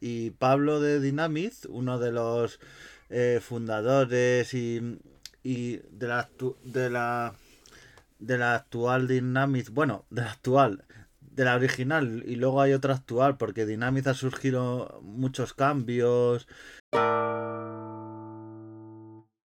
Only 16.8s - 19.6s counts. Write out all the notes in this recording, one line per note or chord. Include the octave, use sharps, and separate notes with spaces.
A2 A#4 D5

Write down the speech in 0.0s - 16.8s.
Y Pablo de Dynamic, uno de los eh, fundadores y, y de la, de la de la actual Dynamic, bueno, de la actual, de la original, y luego hay otra actual, porque Dynamic ha surgido muchos cambios